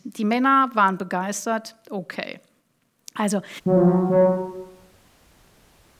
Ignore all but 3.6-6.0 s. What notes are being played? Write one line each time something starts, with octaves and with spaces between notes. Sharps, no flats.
F#3
F3
F#3
F#3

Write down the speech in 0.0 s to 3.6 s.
Die Männer waren begeistert. Okay. Also